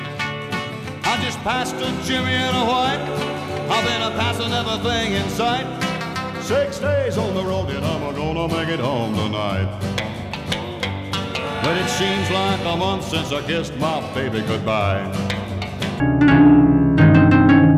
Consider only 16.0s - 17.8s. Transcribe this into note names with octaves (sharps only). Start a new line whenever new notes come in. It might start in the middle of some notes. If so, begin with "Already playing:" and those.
Already playing: D2 C3 E3 G#3 B3 C#4
D4
C#2 C3 E3 C#4
G2 D#3 G#3 D#4
C4
C4
C#4